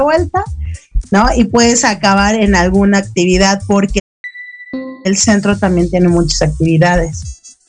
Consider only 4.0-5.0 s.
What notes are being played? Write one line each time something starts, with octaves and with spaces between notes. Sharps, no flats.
B6
C4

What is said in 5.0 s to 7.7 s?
el centro también tiene muchas actividades.